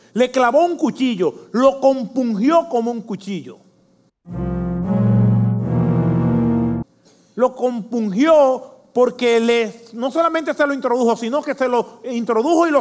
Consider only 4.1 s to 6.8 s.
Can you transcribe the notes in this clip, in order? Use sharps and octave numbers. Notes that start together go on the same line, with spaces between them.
C2 F3
A#2 F#3 G#3
D#2 B2 E3 F3 A#3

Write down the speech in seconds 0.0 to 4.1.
Le clavó un cuchillo, lo compungió como un cuchillo.